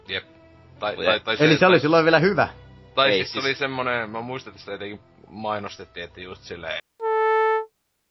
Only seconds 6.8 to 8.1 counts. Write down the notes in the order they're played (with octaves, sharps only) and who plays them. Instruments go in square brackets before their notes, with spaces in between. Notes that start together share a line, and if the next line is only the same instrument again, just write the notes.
[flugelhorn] A4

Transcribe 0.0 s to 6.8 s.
Jep. Tai, tai, tai, Eli se, se oli silloin vielä hyvä. Tai ei, siis, siis oli semmonen, mä muistan, että sitä jotenkin mainostettiin, että just silleen,